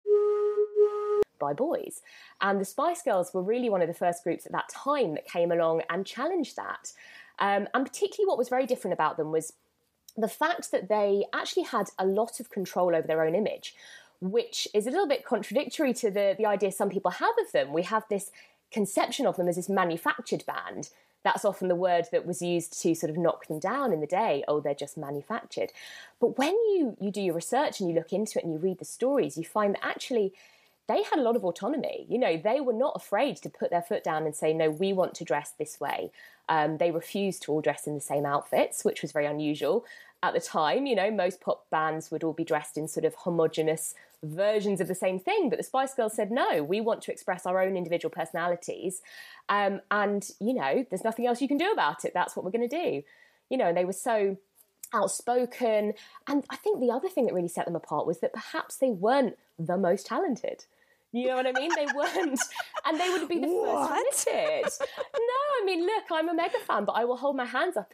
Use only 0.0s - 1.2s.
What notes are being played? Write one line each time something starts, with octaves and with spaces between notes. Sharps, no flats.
G#4
G#4